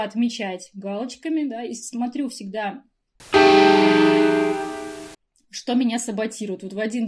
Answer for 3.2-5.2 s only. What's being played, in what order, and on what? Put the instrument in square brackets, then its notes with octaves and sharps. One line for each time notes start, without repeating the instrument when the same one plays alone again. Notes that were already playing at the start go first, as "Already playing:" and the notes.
[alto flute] D#4 [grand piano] G4 [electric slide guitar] G#4 E5 A5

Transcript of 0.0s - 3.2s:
отмечать галочками, да, и смотрю всегда